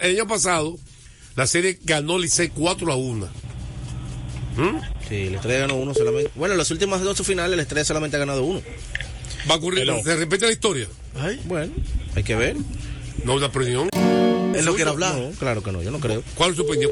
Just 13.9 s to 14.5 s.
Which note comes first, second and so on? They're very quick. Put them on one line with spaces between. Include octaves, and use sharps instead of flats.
D4 F#3 A#3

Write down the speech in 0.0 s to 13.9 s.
El año pasado, la serie ganó Licey 4 a 1. Sí, la estrella ganó uno solamente. Bueno, en las últimas dos finales la estrella solamente ha ganado uno. Va a ocurrir, se repite la historia. Bueno, hay que ver. No, una opinión.